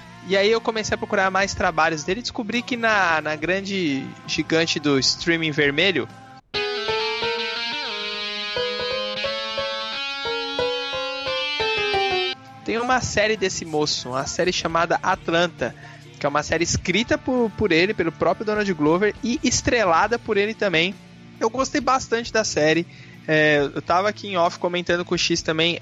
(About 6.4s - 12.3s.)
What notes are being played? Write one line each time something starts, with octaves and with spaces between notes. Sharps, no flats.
B3 G#4
A3
A4
A#3
A3 A#4
A3
A#3
D4
G#3
B4
B4
C5
G#3
A3 C#5
C#5
C#4
A#4
B4
C5
D4 C5
C4 A4
G#4
G4
F#4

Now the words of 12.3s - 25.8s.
tem uma série desse moço, uma série chamada Atlanta, que é uma série escrita por, por ele, pelo próprio Donald Glover e estrelada por ele também. Eu gostei bastante da série. É, eu tava aqui em off comentando com o X também.